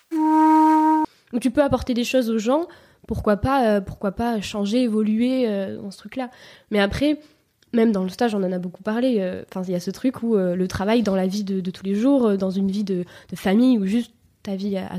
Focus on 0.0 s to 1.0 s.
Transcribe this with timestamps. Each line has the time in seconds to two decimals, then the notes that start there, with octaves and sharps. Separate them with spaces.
0.11 E4
0.16 D#4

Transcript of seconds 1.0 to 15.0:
où tu peux apporter des choses aux gens, pourquoi pas, euh, pourquoi pas changer, évoluer euh, dans ce truc-là. Mais après, même dans le stage, on en a beaucoup parlé. euh, Enfin, il y a ce truc où le travail dans la vie de, de tous les jours, dans une vie de, de famille ou juste ta vie à, à